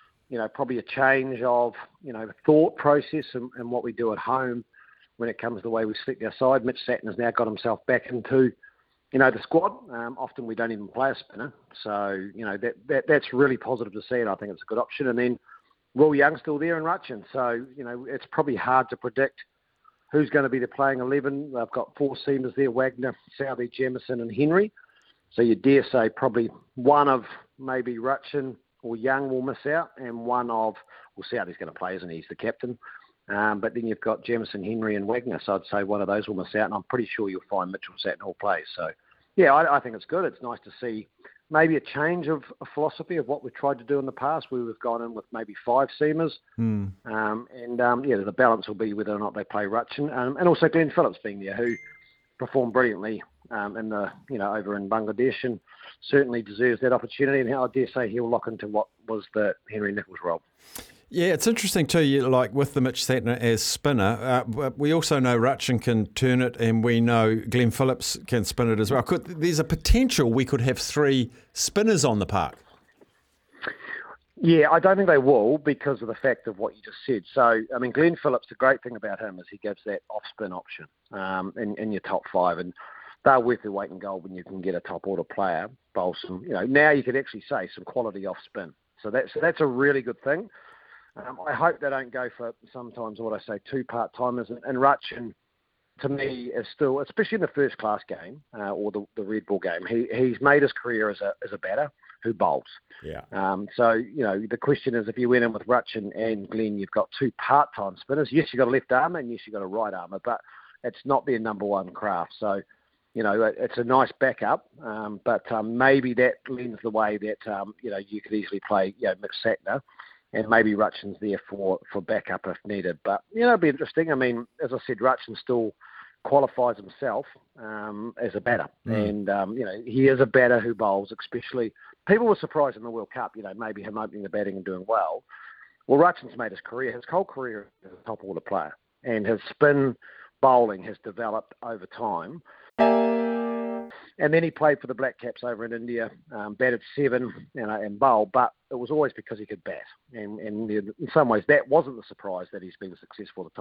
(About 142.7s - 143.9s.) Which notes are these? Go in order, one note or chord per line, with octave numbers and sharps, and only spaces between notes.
A#3 G4 D5 E5 G#5